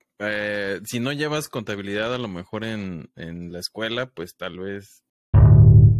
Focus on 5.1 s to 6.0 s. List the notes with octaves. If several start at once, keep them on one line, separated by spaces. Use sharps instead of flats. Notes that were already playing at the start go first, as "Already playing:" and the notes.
D1 G1